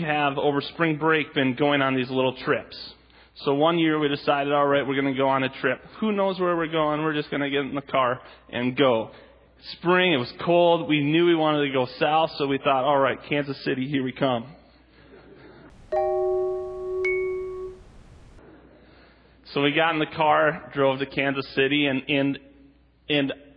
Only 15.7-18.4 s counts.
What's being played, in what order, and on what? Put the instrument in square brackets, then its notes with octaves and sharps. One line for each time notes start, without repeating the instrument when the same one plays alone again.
[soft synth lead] F#4 [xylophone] D#5 G5
[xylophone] C#7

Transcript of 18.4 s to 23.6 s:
So we got in the car, drove to Kansas City, and and and